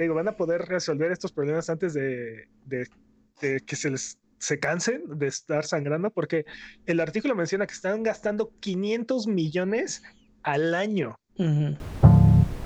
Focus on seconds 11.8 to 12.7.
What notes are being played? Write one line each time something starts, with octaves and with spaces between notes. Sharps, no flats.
D#2 A2 D3 F3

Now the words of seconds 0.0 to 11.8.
digo, ¿van a poder resolver estos problemas antes de, que se les se cansen de estar sangrando? Porque el artículo menciona que están gastando 500 millones al año